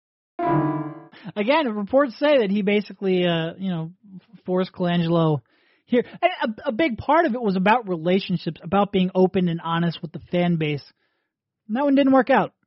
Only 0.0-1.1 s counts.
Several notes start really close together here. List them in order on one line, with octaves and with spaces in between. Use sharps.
F4 E4 D3 D#3